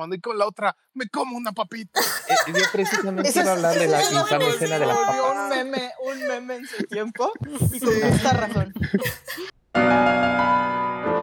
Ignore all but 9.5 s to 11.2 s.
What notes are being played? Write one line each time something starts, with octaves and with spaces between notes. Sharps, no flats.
B2 F#3 B3 D4 F5
G#5
F5
F5
B5
F3 A3 D4